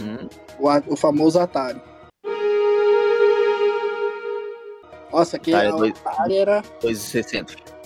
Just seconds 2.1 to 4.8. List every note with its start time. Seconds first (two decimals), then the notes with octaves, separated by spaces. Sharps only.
2.28 G#4 A#4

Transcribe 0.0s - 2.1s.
uhum. o, o famoso Atari.